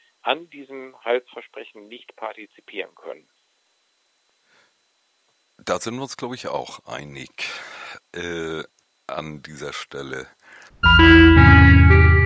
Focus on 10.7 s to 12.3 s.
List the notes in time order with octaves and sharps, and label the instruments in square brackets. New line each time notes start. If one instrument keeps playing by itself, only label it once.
[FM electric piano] A#1 E2 B5 [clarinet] F6
[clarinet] E4
[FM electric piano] E2 G#2 C3 [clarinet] C#4
[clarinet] G4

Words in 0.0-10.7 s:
an diesem Heilsversprechen nicht partizipieren können. Da sind wir uns, glaube ich, auch einig äh, an dieser Stelle.